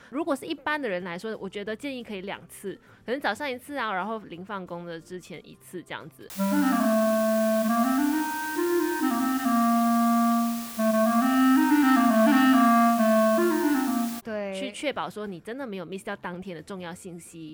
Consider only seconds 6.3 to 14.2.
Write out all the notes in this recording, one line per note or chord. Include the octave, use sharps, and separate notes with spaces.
G3
D4
C4
A#3
A3
A3
A#3
C4
D4
D#4
F4
D#4
C4
A#3
C4
C4
A#3
A3
A3
A#3
C4
D#4
D4
C4
A#3
A3
D4
C4
A#3
A3
F4
D#4
D4
C4
A#3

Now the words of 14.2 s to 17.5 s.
对，去确保说你真的没有 miss 掉当天的重要信息。